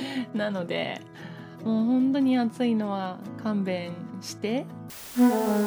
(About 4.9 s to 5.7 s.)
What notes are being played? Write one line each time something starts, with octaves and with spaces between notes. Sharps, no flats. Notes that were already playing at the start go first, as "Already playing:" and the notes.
B3
A3
G#3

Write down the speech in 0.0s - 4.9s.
なのでもう本当に暑いのは勘弁して